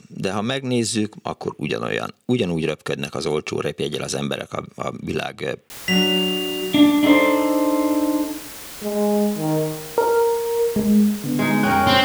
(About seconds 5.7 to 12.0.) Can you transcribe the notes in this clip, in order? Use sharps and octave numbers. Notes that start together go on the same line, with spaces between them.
F#3 D4 B6 F7
D4
D4 D#4 F#4 A4 C5
G#3
D#3
A#4
G#3
D3 B3
G#3 D#4
F2 C#4 A#4 G5 F#6
C4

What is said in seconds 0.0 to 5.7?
De ha megnézzük, akkor ugyanolyan, ugyanúgy röpködnek az olcsó repjegyel az emberek a, a világ